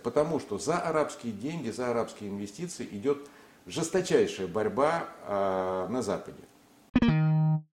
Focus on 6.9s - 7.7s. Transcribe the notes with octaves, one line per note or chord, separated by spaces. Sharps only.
B3
A#3
D#3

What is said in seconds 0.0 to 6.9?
Потому что за арабские деньги, за арабские инвестиции идет жесточайшая борьба э, на Западе.